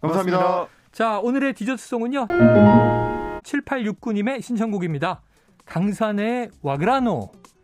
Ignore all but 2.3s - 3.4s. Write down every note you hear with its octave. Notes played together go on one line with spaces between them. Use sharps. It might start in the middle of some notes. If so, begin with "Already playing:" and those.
Already playing: F4
A#2 D#4
G#2 G#4
A#5
A#2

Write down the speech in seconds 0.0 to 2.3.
감사합니다. 자, 오늘의 디저트송은요.